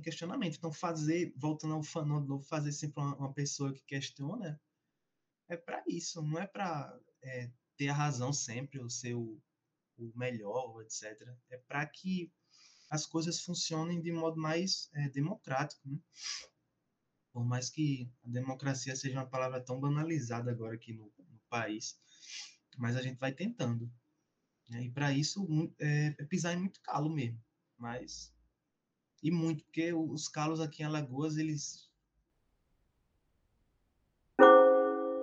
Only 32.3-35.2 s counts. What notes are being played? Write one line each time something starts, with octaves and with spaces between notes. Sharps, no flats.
C#4 E4 G#4 C5 F#5 D6